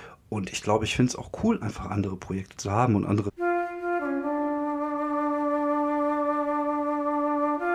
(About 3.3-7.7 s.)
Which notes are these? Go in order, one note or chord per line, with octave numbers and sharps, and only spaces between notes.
F4
F4
D4
C#4
D4
F4